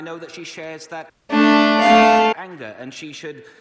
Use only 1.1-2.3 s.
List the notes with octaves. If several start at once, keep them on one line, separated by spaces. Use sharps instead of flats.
A3 D4
A3 F5